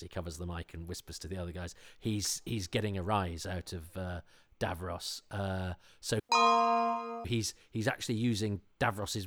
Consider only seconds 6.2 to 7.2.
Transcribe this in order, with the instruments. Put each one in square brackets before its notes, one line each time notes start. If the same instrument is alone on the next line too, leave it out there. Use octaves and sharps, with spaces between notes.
[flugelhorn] A#3 [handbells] A#5 C6 D#6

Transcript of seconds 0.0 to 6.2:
he covers the mic and whispers to the other guys, he's he's getting a rise out of uh, Davros. Uh, so